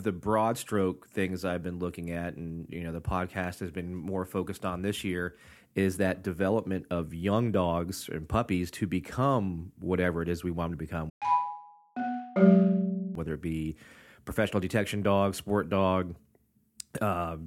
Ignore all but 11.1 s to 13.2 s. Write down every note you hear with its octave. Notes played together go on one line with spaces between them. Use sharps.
G#5 B5
B3
F#3 G#3 G4